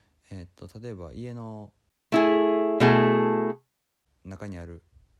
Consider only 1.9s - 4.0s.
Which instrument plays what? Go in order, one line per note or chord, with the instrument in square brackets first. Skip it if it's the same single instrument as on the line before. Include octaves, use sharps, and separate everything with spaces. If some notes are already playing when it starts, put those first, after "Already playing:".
[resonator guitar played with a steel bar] A3 E4 G#4
B2 A3 E4 G#4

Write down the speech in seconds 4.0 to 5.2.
中にある